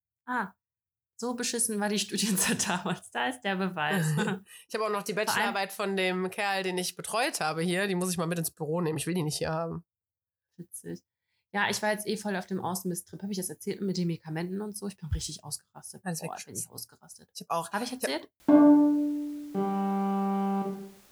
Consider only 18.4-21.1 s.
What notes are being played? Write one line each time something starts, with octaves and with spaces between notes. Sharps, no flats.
D4
G3